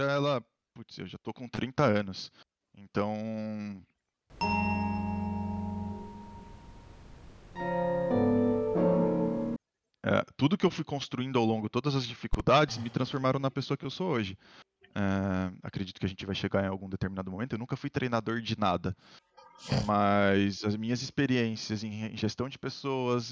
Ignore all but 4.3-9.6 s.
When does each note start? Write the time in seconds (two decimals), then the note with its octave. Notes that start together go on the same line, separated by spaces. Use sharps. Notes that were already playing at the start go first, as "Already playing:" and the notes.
4.41 F#2 G#3 A#5
7.56 C#3 F3 A#5
8.11 G#2 B3 A4 D5
8.75 G#2 C#3 F3 A#3 D#4 C#5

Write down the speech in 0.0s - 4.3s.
ela, putz, eu já tô com 30 anos. Então,